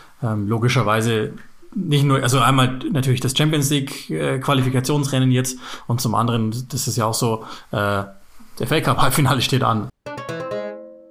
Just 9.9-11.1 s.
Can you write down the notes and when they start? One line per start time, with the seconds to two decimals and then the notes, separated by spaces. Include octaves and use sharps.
10.06 D4
10.18 C#4
10.29 E3
10.40 C4
10.51 G#3